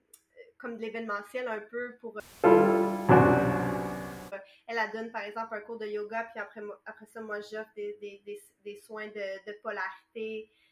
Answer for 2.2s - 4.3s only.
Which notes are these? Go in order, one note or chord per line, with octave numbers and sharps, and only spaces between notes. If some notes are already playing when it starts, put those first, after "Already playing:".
G3 E4 F4 A4
C2 F#2 B2 D4 F#4